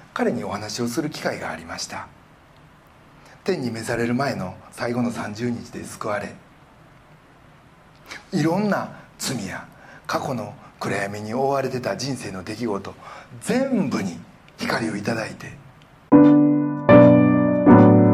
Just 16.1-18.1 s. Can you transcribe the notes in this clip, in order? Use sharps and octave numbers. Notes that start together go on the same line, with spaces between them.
D3 B3 D4 B4
B2 F#3 B3 D4 D5
A2 F#3 B3 D4